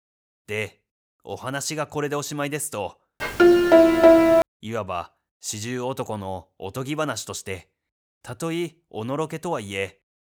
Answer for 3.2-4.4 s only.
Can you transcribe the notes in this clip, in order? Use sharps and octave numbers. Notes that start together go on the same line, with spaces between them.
F4
E4
E4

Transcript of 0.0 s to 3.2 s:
で、お話がこれでおしまいですと、